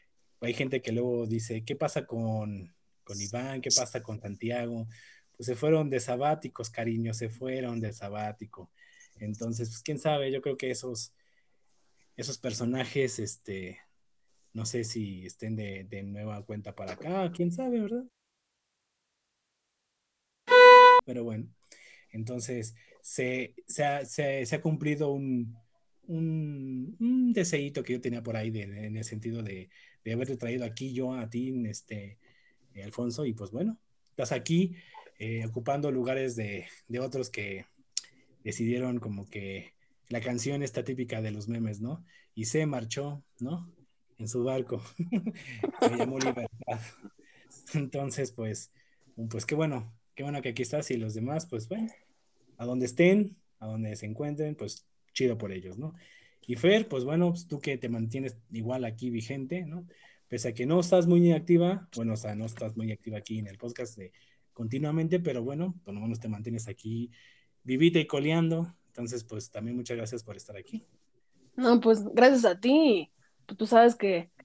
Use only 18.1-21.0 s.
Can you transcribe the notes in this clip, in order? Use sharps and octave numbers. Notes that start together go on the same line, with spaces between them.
B4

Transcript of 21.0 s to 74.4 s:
Pero bueno, entonces se, se, ha, cumplido un, un, deseito que yo tenía por ahí en el sentido de, de, haberte traído aquí yo a ti, este, eh, Alfonso, y pues bueno, estás aquí eh, ocupando lugares de, de otros que decidieron como que la canción está típica de los memes, ¿no? Y se marchó, ¿no? En su barco. Me llamó Libertad. Entonces, pues, pues qué bueno, qué bueno que aquí estás y los demás, pues bueno, a donde estén, a donde se encuentren, pues chido por ellos, ¿no? Y Fer, pues bueno, pues, tú que te mantienes igual aquí vigente, ¿no? Pese a que no estás muy activa, bueno, o sea, no estás muy activa aquí en el podcast continuamente, pero bueno, por lo menos te mantienes aquí vivita y coleando. Entonces, pues también muchas gracias por estar aquí. No, pues gracias a ti. Pues, tú sabes que,